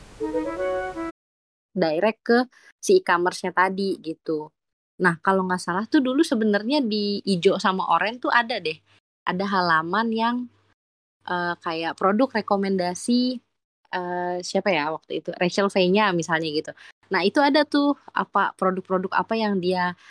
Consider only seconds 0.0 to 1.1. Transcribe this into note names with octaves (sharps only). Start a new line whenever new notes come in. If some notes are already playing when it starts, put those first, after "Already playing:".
D#4 A4
D#4 B4
E4 C#5
F#4 C#5
E4